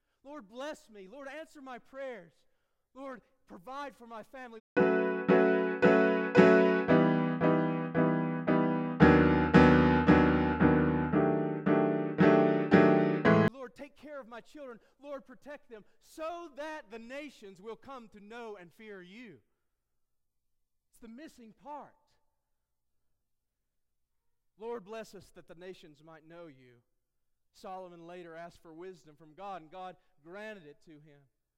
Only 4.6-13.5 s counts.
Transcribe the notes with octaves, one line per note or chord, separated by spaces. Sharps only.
F#3 A3 C#4 F#4 B4
F#3 A3 C#4 F#4 B4
F#3 A3 C#4 F#4 B4
F#3 A3 C#4 F#4 B4
E3 G3 B3 D#4
E3 G3 B3 D#4
E3 G3 B3 D#4
E3 G3 B3 D#4
D#2 D#3 F#3 B3 D4
D#2 D#3 F#3 B3 D4
D#2 D#3 F#3 B3 D4
D#2 D#3 F#3 B3 D4
D#3 F#3 A3 D4 G4
D#3 F#3 A3 D4 G4
D#3 F#3 A3 D4 G4
D#3 F#3 A3 D4 G4
A2 E3 G#3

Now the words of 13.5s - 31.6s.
Lord, take care of my children. Lord, protect them so that the nations will come to know and fear you. It's the missing part. Lord, bless us that the nations might know you. Solomon later asked for wisdom from God, and God granted it to him.